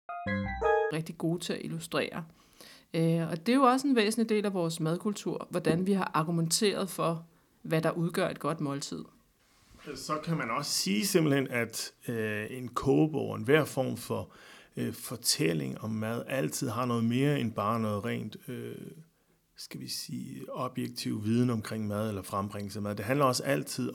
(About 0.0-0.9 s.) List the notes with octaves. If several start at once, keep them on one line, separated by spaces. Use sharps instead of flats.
F5 D#6
G2 C5 G#6 B6 C7
B1 G5 B6
A4 A#4 D#5 G#5 D#6 G#6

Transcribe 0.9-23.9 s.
rigtig gode til at illustrere. Øh, og det er jo også en væsentlig del af vores madkultur, hvordan vi har argumenteret for, hvad der udgør et godt måltid så kan man også sige simpelthen, at øh, en kogebog, en hver form for øh, fortælling om mad, altid har noget mere end bare noget rent, øh, skal vi sige, objektiv viden omkring mad eller frembringelse af mad. Det handler også altid